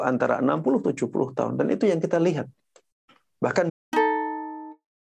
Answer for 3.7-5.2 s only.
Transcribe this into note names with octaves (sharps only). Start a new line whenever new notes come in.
D#4 A4